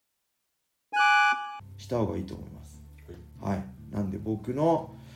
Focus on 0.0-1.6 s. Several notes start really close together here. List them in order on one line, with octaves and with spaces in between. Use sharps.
G#5 F#6 D6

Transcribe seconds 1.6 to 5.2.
した方がいいと思います。はい、なんで僕の